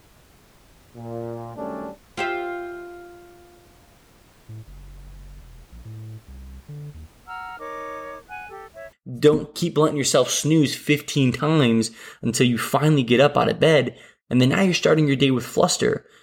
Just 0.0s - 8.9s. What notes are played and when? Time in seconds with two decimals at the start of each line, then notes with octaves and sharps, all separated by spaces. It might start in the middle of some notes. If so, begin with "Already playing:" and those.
0.95 A#2
1.56 F#2 D#3 G3 A3 C#4 D4
2.17 F4 G4 E5
4.49 A2
4.67 F#1
5.41 E1
5.72 A#1
5.85 A2
6.28 C2
6.68 D3
6.94 D#2
7.26 F#5 A#5 E6 F6
7.59 D#4 A#4 C#5 D6
8.28 F#5 G#5 F#6
8.48 G4 A4
8.74 C#5 E5